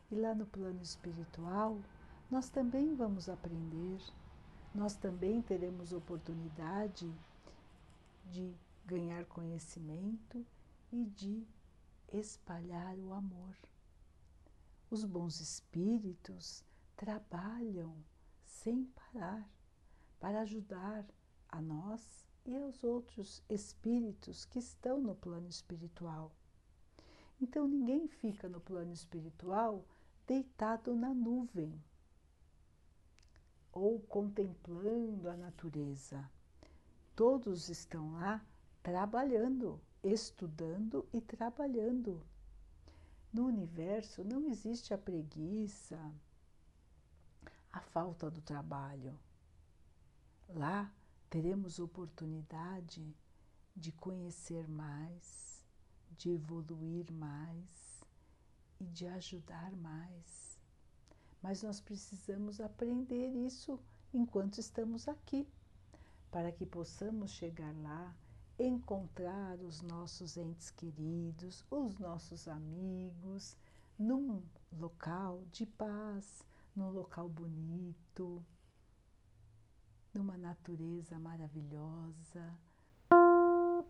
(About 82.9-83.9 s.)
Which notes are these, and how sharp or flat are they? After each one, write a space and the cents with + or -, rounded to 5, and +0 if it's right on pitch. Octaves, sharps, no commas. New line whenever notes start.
F4 -10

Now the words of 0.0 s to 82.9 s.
e lá no plano espiritual nós também vamos aprender, nós também teremos oportunidade de ganhar conhecimento e de espalhar o amor. Os bons espíritos trabalham sem parar para ajudar a nós e aos outros espíritos que estão no plano espiritual. Então ninguém fica no plano espiritual deitado na nuvem ou contemplando a natureza. Todos estão lá trabalhando, estudando e trabalhando. No universo não existe a preguiça, a falta do trabalho. Lá teremos oportunidade de conhecer mais, de evoluir mais e de ajudar mais. Mas nós precisamos aprender isso enquanto estamos aqui. para que possamos chegar lá, encontrar os nossos entes queridos, os nossos amigos, num local de paz, num local bonito, numa natureza maravilhosa,